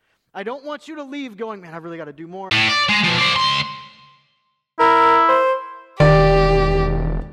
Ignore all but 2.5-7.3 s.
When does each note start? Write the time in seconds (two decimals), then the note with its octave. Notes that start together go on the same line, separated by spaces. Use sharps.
2.52 A2
2.69 D5
2.89 G#3
3.04 B2 F3
3.18 C5 D5
3.36 C#2 C6
4.79 E4 A#4
5.28 C5
6.00 E1 D#3 G4 D5